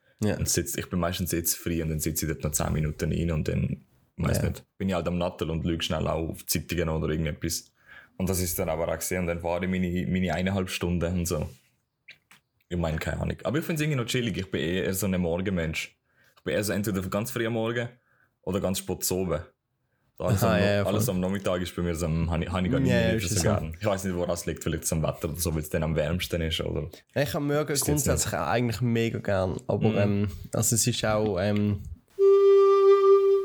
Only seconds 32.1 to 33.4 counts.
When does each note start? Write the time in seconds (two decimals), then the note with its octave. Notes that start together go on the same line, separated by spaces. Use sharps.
32.18 G4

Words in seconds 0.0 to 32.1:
Ja. Und sitz, ich bin meistens jetzt frei und dann sitze ich dort noch 10 Minuten rein und dann, weiß Ja. nicht, bin ich halt am Nattel und lüge schnell auch auf Zeitungen oder irgendetwas. Und das ist dann aber auch gesehen und dann fahre ich meine, meine eineinhalb Stunden und so. Ich meine, keine Ahnung. Aber ich finde es irgendwie noch chillig. Ich bin eher so ein Morgenmensch. Ich bin eher so entweder ganz früh am Morgen oder ganz spät zu oben. So alles, Aha, am, ja, alles am Nachmittag ist bei mir so, am- habe ich, habe ich gar nicht, Ja, nicht so gern. Ich weiß nicht, wo das liegt. Vielleicht am Wetter oder so, weil es dann am wärmsten ist, oder? Ich habe Morgen jetzt grundsätzlich eigentlich mega gern. Aber ähm, also es ist auch, ähm,